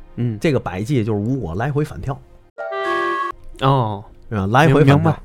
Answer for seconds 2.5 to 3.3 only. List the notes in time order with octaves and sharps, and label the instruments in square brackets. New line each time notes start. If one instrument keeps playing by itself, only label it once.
[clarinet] A#4 [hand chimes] D5 E5 G5
[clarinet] G4
[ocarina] F4 [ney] C#6 [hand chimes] G#6